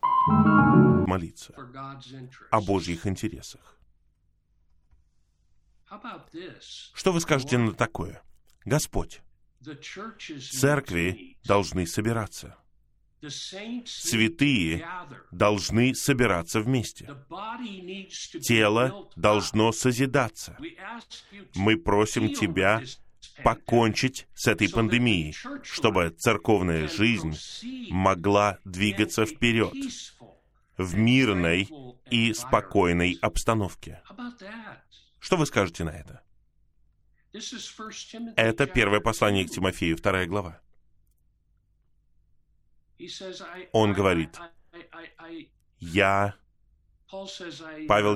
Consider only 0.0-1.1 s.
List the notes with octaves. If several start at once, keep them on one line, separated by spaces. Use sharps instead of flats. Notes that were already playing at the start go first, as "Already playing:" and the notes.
B5 C6
F#2 D#3 G#3 A3 G5 E6
G#3 D#4 C#6 F6
C#2 C3 A#3 D4 G#5
C#3 F3 A3 D4 F#4
F#2